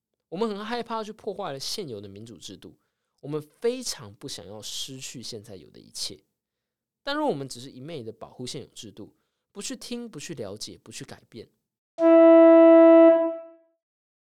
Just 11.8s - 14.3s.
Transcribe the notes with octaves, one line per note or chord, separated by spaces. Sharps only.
E4